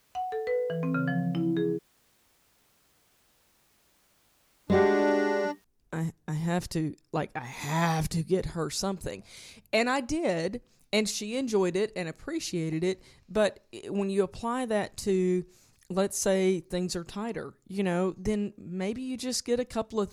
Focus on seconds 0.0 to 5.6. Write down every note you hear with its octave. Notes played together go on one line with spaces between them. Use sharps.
F#5
A4
B4
E3
C4
C#3
F3
E4
G#4
G#3 D4 F#4 G4